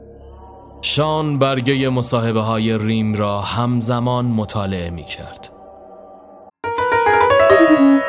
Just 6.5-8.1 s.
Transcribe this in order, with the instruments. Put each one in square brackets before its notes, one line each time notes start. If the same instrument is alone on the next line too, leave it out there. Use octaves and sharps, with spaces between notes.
[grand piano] A#4
B4
A#4
G#4
A#4
B4
C#5
E5
[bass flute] G4 [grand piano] D#5
[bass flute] E4
D#4
C#4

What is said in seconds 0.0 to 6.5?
شان برگه مصاحبه های ریم را همزمان مطالعه می کرد